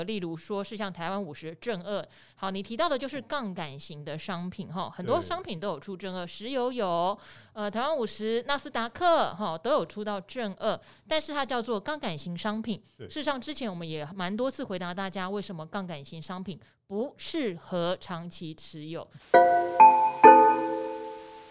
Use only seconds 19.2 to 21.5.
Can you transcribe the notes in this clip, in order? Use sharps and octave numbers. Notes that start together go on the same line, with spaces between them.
F4 C5 F5
A5
E4 A4 C5 A5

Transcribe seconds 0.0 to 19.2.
例如说是像台湾五十正二。好，你提到的就是杠杆型的商品哈，很多商品都有出正二，石油有，呃，台湾五十、纳斯达克哈都有出到正二，但是它叫做杠杆型商品。事实上，之前我们也蛮多次回答大家，为什么杠杆型商品不适合长期持有。